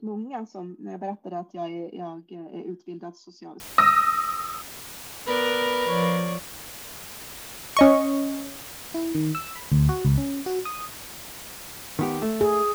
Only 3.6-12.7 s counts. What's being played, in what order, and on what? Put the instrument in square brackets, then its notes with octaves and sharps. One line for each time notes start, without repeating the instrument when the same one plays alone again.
[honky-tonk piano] D#6 E6 A#6
[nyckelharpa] B3 D5 [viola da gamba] A#4 [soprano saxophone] B4
[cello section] F3 [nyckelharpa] C#5 D5
[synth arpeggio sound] C#4 D#5 C#6
[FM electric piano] E4
D#3
E6
B5
D2
F#4
C#2
C#4
F#4
D#6
[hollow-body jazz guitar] D#3 B3 G4
A3
[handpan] G#4